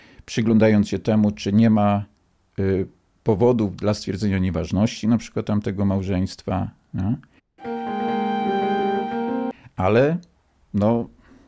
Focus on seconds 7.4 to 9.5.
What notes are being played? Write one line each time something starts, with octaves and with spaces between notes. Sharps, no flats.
A#3 G5
G#3
A#3
G#3
G3
G#3
G3
A#3
A#3
C4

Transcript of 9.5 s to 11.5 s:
ale no,